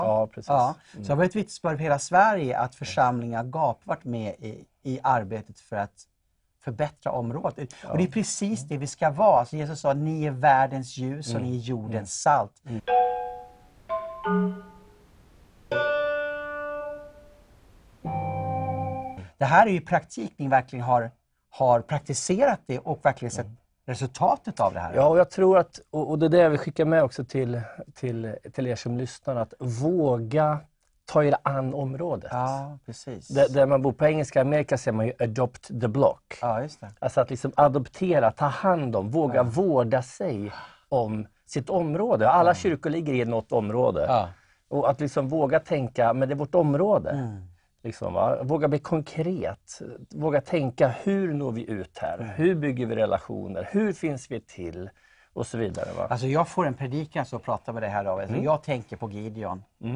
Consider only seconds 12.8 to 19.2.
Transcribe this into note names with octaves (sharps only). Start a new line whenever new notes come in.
B4 F#5 G#5
E5 C6
F#3 G#4 A5
D4
G2 D#3 E3 C4 G5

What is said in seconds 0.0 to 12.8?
Ja, precis. Så det har varit ett vittnesbörd för hela Sverige att församlingar GAP varit med i, i arbetet för att förbättra området. Och det är precis det vi ska vara. Alltså Jesus sa ni är världens ljus och ni är jordens salt.